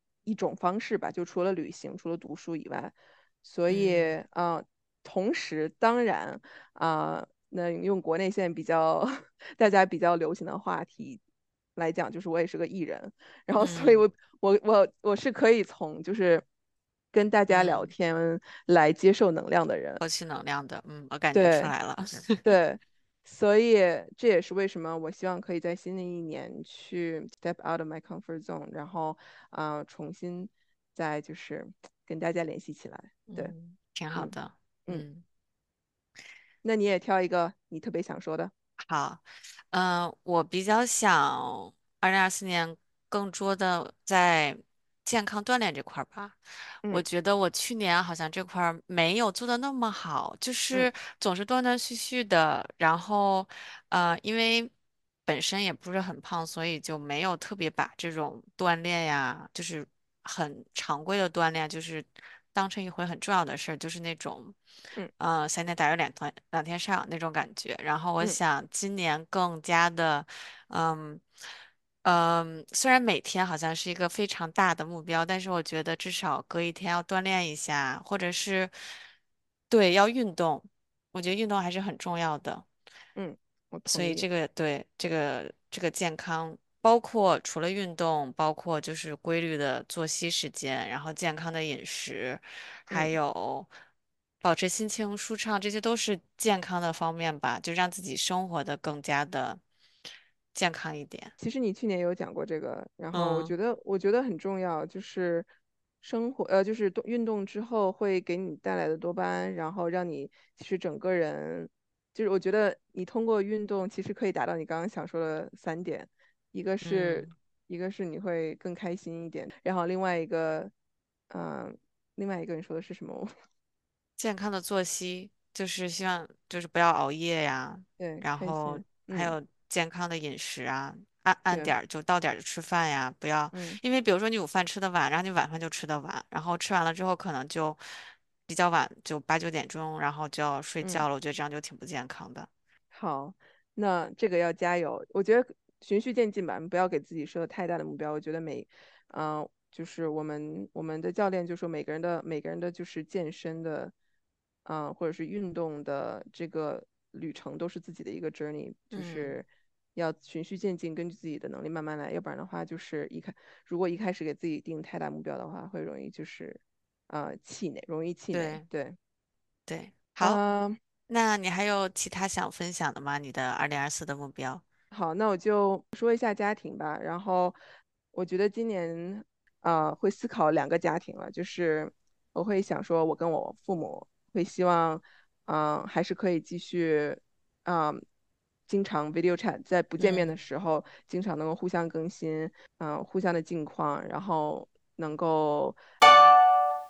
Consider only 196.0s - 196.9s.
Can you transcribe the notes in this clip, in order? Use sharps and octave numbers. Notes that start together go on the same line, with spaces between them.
D5 F#5 A5 D6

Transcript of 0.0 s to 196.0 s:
一种方式吧，就除了旅行，除了读书以外。所以，嗯啊、同时，当然，啊、那用国内现在比较大家比较流行的话题来讲，就是我也是个艺人，然后，所以嗯我我我我是可以从就是跟大家聊嗯。天来接受能量的人，获取能量的，嗯，我感觉出对来了。对，所以 这也是为什么我希望可以在新的一年去 step out of my comfort zone，然后 啊、呃重新再就是跟大家联系起来，对，嗯，挺好嗯。的。嗯，嗯，那你也挑一个你特别想说的。好。嗯、我比较想二零二四年更多的在健康锻炼这块儿吧。我嗯觉得我去年好像这块儿没有做的那么好，就嗯是总是断断续续的。然后，呃，因为本身也不是很胖，所以就没有特别把这种锻炼呀，就是很常规的锻炼，就是当成一回很重要的事儿，就是那种，嗯呃，三天打鱼两天两天晒网那种感觉。然后我嗯想今年更加的，嗯。嗯，虽然每天好像是一个非常大的目标，但是我觉得至少隔一天要锻炼一下，或者是对要运动，我觉得运动还是很重要的。嗯，我同意。所以这个对这个这个健康，包括除了运动，包括就是规律的作息时间，然后健康的饮食，还嗯，有保持心情舒畅，这些都是健康的方面吧，就让自己生活的更加的健康一点。其实你去年有讲过这个，然后我嗯觉得我觉得很重要，就是生活呃，就是动运动之后会给你带来的多巴胺，然后让你其实整个人，就是我觉得你通过运动其实可以达到你刚刚想说的三点，一个是嗯。一个是你会更开心一点，然后另外一个，嗯、另外一个你说的是什么？健康的作息，就是希望就是不要熬夜呀，对，然后还有健康的饮食啊，按按，点儿就到点儿就吃饭呀，不要，嗯因为比如说你午饭吃的晚，然后你晚饭就吃的晚，然后吃完了之后可能就比较晚，就八九点钟，然后就要睡嗯。觉了，我觉得这样就挺不健康的。好，那这个要加油。我觉得循序渐进吧，不要给自己设太大的目标。我觉得每，嗯、就是我们我们的教练就说每个人的每个人的就是健身的，嗯、或者是运动的这个旅程都是自己的一个 journey，就嗯，是 要循序渐进，根据自己的能力慢慢来。要不然的话，就是一开如果一开始给自己定太大目标的话，会容易就是啊、气馁，容易气馁。对对，对，好，嗯、那你还有其他想分享的吗？你的二零二四的目标？好，那我就说一下家庭吧。然后我觉得今年啊、会思考两个家庭了，就是我会想说，我跟我父母会希望，嗯、还是可以继续，嗯、经常 video chat，在不见面的嗯时候，经常能够互相更新，嗯、互相的近况，然后能够，